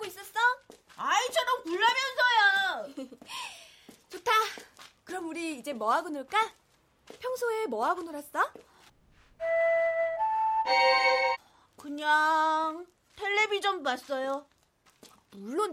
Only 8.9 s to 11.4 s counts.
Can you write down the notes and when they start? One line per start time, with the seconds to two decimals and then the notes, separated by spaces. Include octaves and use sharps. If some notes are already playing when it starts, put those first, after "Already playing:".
9.41 E5
10.19 A5
10.67 C5 G5 A#5 C#7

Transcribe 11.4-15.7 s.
그냥 텔레비전 봤어요. 물론